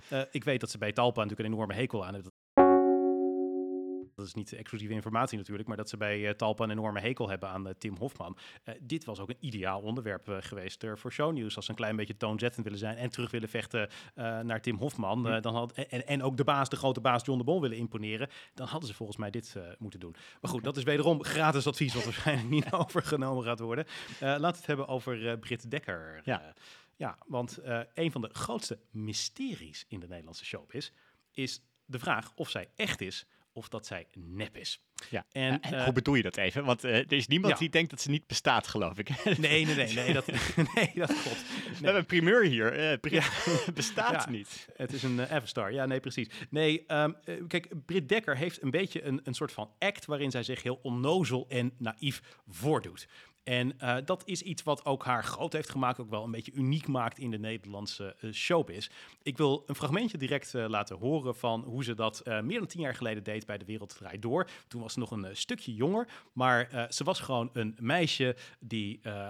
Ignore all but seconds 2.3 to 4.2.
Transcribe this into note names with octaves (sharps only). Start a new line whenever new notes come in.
C#4 F#4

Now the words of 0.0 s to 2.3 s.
Uh, ik weet dat ze bij Talpa natuurlijk een enorme hekel aan hebben.